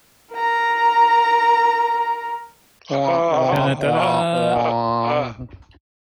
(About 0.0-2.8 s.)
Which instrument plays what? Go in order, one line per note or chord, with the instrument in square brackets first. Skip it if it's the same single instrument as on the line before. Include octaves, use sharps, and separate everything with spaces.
[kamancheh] A#4 A#5